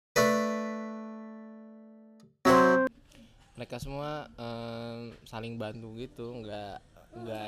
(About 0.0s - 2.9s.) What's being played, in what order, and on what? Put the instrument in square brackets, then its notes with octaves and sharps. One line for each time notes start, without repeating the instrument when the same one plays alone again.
[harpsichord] A3 D4 B4
[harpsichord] F#3 E4 F#5 [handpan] C4 C5